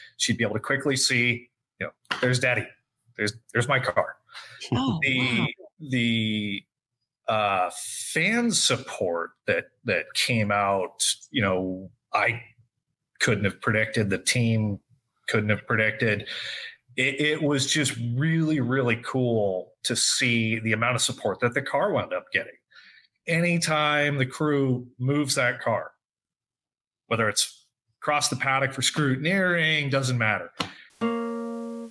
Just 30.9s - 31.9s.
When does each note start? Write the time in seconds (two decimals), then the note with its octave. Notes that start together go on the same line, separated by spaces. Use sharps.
31.01 A#3 C#5 F5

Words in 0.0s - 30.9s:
she'd be able to quickly see, you know, there's daddy. There's there's my car. Oh, the wow. The uh, fan support that that came out, you know, I couldn't have predicted. The team couldn't have predicted. It, it was just really, really cool to see the amount of support that the car wound up getting. Anytime the crew moves that car, whether it's across the paddock for scrutineering, doesn't matter.